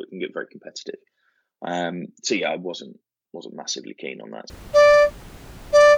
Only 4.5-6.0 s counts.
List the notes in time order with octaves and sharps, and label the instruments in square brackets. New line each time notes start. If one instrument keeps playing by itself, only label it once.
[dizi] D5
D5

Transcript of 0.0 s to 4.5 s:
It can get very competitive. Um, so yeah, I wasn't wasn't massively keen on that.